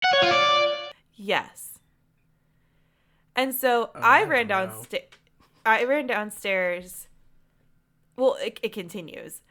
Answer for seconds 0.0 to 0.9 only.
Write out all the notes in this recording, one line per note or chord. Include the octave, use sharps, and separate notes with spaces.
F#5
C#5
F4
D5